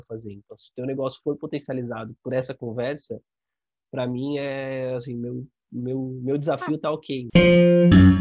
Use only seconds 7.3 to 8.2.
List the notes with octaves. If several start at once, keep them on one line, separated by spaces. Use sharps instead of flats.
F3
F#2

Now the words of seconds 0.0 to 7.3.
fazer. Então, se o teu negócio for potencializado por essa conversa, para mim é assim, meu, meu, meu desafio está ok.